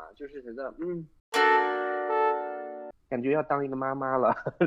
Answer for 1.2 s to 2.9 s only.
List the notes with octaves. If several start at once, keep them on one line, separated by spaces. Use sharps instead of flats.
A#3 D4 F#4 A4
A4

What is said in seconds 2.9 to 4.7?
感觉要当一个妈妈了，